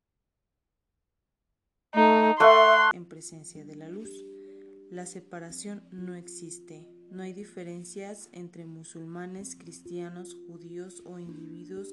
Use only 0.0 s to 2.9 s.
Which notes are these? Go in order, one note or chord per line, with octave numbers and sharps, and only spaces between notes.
A3 D#4
A3 E5 F#5 C6 C#6